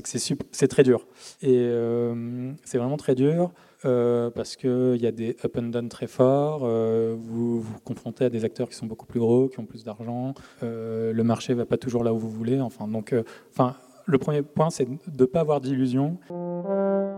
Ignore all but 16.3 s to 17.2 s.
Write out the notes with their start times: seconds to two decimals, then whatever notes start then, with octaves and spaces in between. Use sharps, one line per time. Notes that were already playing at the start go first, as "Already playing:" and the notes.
Already playing: F3
16.64 G3